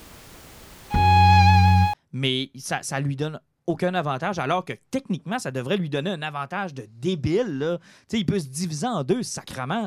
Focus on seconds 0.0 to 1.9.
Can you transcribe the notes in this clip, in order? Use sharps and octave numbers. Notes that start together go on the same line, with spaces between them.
F#2 G#5